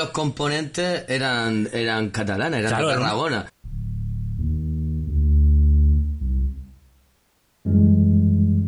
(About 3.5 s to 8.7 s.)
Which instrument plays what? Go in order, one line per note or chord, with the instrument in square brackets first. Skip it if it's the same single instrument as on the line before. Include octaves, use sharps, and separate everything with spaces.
[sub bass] D1
D#2
D2
C2
[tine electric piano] F#2 E3 G3 G#3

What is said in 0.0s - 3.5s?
los componentes eran, eran catalanes, eran Claro, de Tarragona.